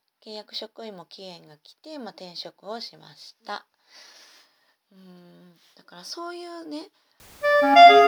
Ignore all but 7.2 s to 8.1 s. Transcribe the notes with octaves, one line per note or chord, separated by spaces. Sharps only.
D5
C#4
F5
G#4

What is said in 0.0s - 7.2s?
契約職員も期限が来て、まあ、転職をしました。うんだからそういうね